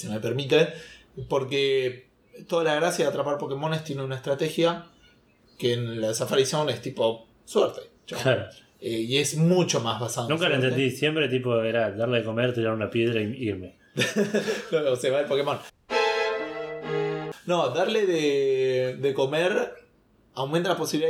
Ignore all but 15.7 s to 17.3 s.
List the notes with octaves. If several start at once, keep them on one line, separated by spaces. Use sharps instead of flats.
A4 A#4 C5 E5 G#5 A5
D#3 E5
D#3 G#4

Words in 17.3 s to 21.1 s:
No, darle de, de comer aumenta la posibilidad